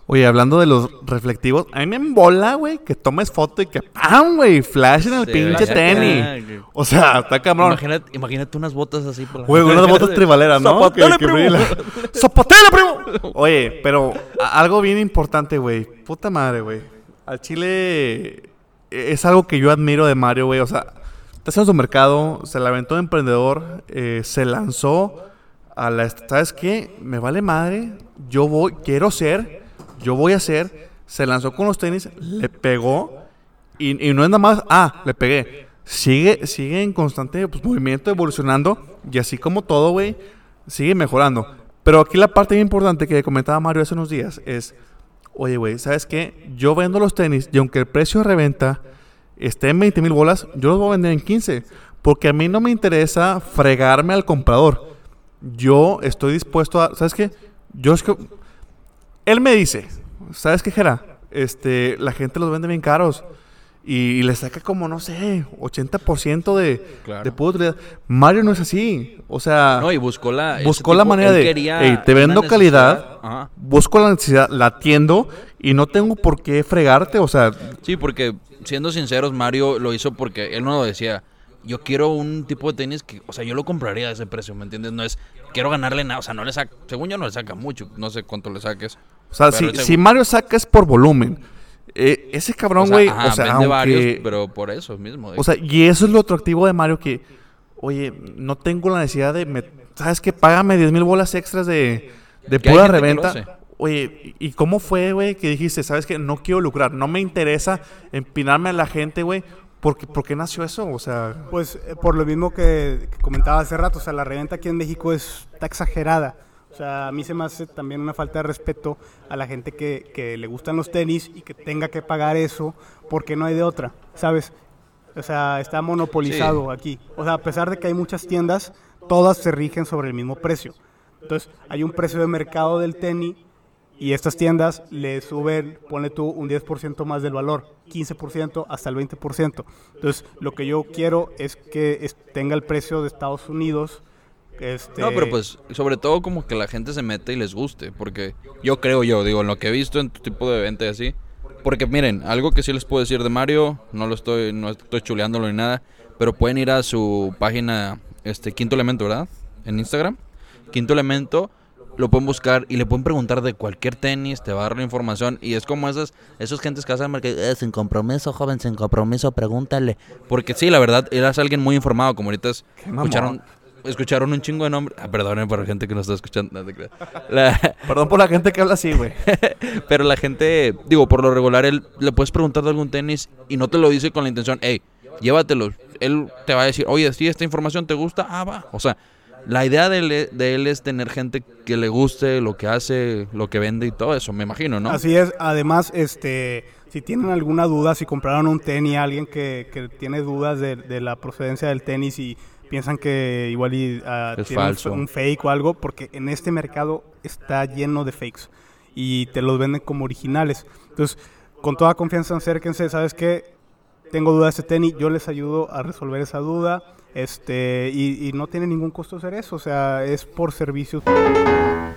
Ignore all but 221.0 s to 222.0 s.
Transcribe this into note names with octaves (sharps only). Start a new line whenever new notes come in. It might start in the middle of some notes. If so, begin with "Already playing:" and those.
F#2 B4
A4
F#2 G#4
A4
E2 G#4
E2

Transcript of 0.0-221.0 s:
Oye, hablando de los reflectivos, a mí me embola, güey, que tomes foto y que ¡pam, güey! Flash en el Sí, pinche tenis. O sea, está cabrón. Imagínate, imagínate unas botas así por la Güey, unas botas tribaleras, ¿no? Zapatele, primo. ¡Zapatele, primo! Oye, pero algo bien importante, güey. Puta madre, güey. Al chile es algo que yo admiro de Mario, güey. O sea, está haciendo su mercado, se la aventó de emprendedor, eh, se lanzó a la... ¿Sabes qué? Me vale madre. Yo voy, quiero ser, yo voy a ser. Se lanzó con los tenis, le pegó. Y, no es nada más, ah, le pegué. Sigue, sigue en constante pues, movimiento, evolucionando. Y así como todo, güey, sigue mejorando. Pero aquí la parte importante que comentaba Mario hace unos días es, oye, güey, ¿sabes qué? Yo vendo los tenis y aunque el precio de reventa esté en 20 mil bolas, yo los voy a vender en 15. Porque a mí no me interesa fregarme al comprador. Yo estoy dispuesto a, ¿sabes qué? Yo es que... Él me dice, ¿sabes qué, Jera? Este, la gente los vende bien caros. Y, y le saca como, no sé, 80% de, Claro. de utilidad. Mario no es así. O sea, No, y buscó la... Buscó la manera él de, quería "Ey, te vendo necesidad". calidad. Ajá. busco la necesidad, la atiendo y no tengo por qué fregarte. O sea, Sí, porque siendo sinceros, Mario lo hizo porque él no lo decía. Yo quiero un tipo de tenis que, o sea, yo lo compraría a ese precio, ¿me entiendes? No es, quiero ganarle nada, o sea, no le saca, según yo no le saca mucho, no sé cuánto le saques. o sea si, Mario saca es por volumen. Eh, ese cabrón, güey, o sea, ajá, vende aunque- varios, pero por eso mismo. O sea, y eso es lo atractivo de Mario que, oye, no tengo la necesidad de, me- ¿sabes qué? Págame 10 mil bolas extras de, de pura reventa. Oye, ¿y y cómo fue, güey, que dijiste, sabes que no quiero lucrar, no me interesa empinarme a la gente, güey? ¿Por qué, por qué nació eso? O sea, Pues eh, por lo mismo que, que comentaba hace rato, o sea, la reventa aquí en México es, está exagerada. O sea, a mí se me hace también una falta de respeto a la gente que, que le gustan los tenis y que tenga que pagar eso porque no hay de otra, ¿sabes? O sea, está monopolizado aquí. O sea, a pesar de que hay muchas tiendas, todas se rigen sobre el mismo precio. Entonces, hay un precio de mercado del tenis y estas tiendas le suben, ponle tú, un 10% más del valor, 15% hasta el 20%. Entonces, lo que yo quiero es que tenga el precio de Estados Unidos Este, No, pero pues, sobre todo como que la gente se mete y les guste, porque yo creo yo, digo, en lo que he visto en tu tipo de evento y así, porque miren, algo que sí les puedo decir de Mario, no lo estoy, no estoy chuleándolo ni nada, pero pueden ir a su página, este, Quinto Elemento, ¿verdad? En Instagram, Quinto Elemento, lo pueden buscar y le pueden preguntar de cualquier tenis, te va a dar la información, y es como esas, esos gentes que hacen que "Eh, sin compromiso, joven, sin compromiso, pregúntale, porque sí, la verdad, eras alguien muy informado, como ahorita es- escucharon, escucharon un chingo de nombres. Ah, perdonen para la gente que nos está escuchando. no. La- Perdón por la gente que habla así, güey. pero la gente, digo, por lo regular, él le puedes preguntar de algún tenis y no te lo dice con la intención, hey, llévatelo. Él te va a decir, oye, si esta información te gusta, ah, va. O sea, la idea de él, de él es tener gente que le guste lo que hace, lo que vende y todo eso, me imagino, ¿no? Así es. Además, este, si tienen alguna duda, si compraron un tenis, alguien que, que tiene dudas de, de la procedencia del tenis y piensan que igual y, ah, Es tiene un falso. fe- Un, fake o algo, porque en este mercado está lleno de fakes y te los venden como originales. Entonces, con toda confianza, acérquense. ¿Sabes qué? Tengo duda de este tenis, yo les ayudo a resolver esa duda. Este, y, y no tiene ningún costo hacer eso, o sea, es por servicio a